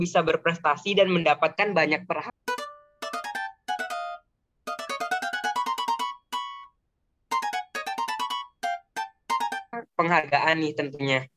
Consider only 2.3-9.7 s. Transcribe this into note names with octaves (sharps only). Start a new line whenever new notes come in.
B4
D5
D5 E5
D#5 F5
G#5 A#5
G5 A5
F#5 G#5
E5 F#5
D#5 F5
D#5 F5
D5 E5
C#5 D#5
D#5 F5
E5 F#5
F5 G5
F#5 G#5
F#5 G#5
B5 C#6
A#5 C6
B5 C#6
A#5 C6
B5 C#6
B5 C#6
A#5 C6
G#5 A#5
F#5 G#5
C#5 D#5
G5 A5
A#5 C6
A5 B5
B5 C#6
B5 C#6
F5 G5
G5 A5
A#5 C6
G#5 A#5
G5 A5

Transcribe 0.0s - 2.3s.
bisa berprestasi dan mendapatkan banyak